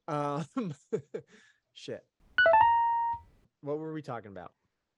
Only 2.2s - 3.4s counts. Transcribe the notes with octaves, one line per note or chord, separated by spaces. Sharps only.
F#6
E5
A5
A#5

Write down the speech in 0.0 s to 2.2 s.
Um, shit.